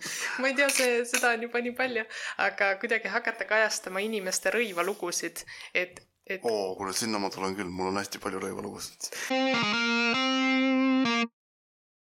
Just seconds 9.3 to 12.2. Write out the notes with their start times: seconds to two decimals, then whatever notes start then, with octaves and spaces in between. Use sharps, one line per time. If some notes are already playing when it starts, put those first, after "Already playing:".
Already playing: C4
9.54 A#3
9.63 G#3
9.73 A#3
10.14 C4
11.05 A#3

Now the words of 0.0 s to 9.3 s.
ma ei tea, see, seda on juba nii palju, aga kuidagi hakata kajastama inimeste rõivalugusid, et, et oo, kuule, sinna ma tulen küll, mul on hästi palju rõivalugusid.